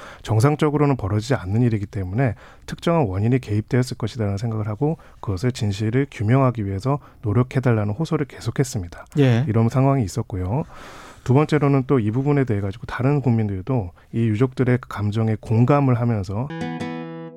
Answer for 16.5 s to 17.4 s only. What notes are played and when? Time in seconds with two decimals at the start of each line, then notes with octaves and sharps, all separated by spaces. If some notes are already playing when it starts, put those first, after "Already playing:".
Already playing: E3
16.61 B3
16.80 E3 B3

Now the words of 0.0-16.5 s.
정상적으로는 벌어지지 않는 일이기 때문에 특정한 원인이 개입되었을 것이라는 생각을 하고 그것을 진실을 규명하기 위해서 노력해달라는 호소를 계속했습니다. 예, 이런 상황이 있었고요. 두 번째로는 또 이 부분에 대해 가지고 다른 국민들도 이 유족들의 그 감정에 공감을 하면서